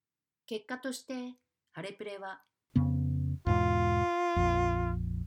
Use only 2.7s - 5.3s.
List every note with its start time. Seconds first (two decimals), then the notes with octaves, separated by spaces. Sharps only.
2.76 F2 C#3 B3
3.46 E2 G#2 B2 F4
4.36 A#1 F2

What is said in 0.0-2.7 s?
結果としてハレプレは